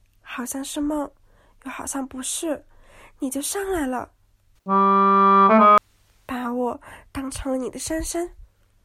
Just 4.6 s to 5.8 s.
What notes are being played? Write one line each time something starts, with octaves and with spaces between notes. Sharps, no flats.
G3
A3
G#3